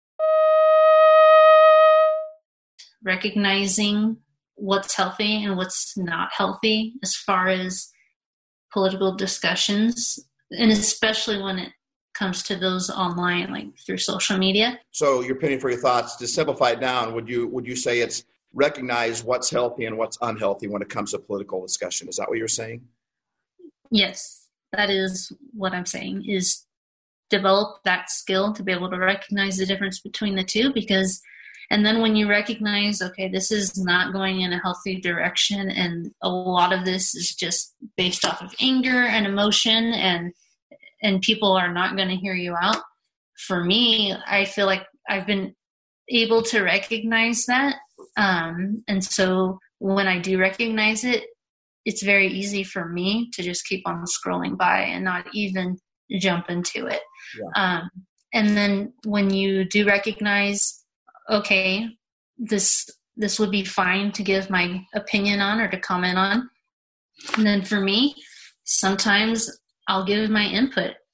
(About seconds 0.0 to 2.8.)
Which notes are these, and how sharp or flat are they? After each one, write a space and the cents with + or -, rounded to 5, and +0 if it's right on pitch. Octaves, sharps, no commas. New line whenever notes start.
D#5 +15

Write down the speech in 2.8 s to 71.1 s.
recognizing what's healthy and what's not healthy as far as political discussions, and especially when it comes to those online, like through social media. So, your penny for your thoughts. To simplify it down, would you would you say it's recognize what's healthy and what's unhealthy when it comes to political discussion? Is that what you're saying? Yes, that is what I'm saying is develop that skill to be able to recognize the difference between the two because and then when you recognize okay this is not going in a healthy direction and a lot of this is just based off of anger and emotion and and people are not going to hear you out for me i feel like i've been able to recognize that um, and so when i do recognize it it's very easy for me to just keep on scrolling by and not even jump into it yeah. um, and then when you do recognize okay this this would be fine to give my opinion on or to comment on. And then for me sometimes i'll give my input.